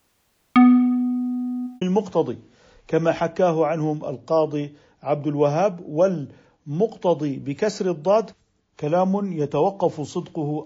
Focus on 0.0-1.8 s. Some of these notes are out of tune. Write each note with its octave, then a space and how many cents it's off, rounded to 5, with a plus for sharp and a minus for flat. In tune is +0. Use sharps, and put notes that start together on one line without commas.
B3 +10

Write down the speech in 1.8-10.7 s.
المقتضي كما حكاه عنهم القاضي عبد الوهاب والمقتضي بكسر الضاد كلام يتوقف صدقه